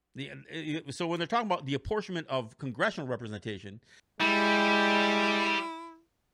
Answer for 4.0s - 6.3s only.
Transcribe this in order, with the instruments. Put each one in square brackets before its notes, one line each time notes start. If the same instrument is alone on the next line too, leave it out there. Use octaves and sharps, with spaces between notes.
[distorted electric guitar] G3 [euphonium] G#3 [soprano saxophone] E4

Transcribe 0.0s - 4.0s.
The, so when they're talking about the apportionment of congressional representation,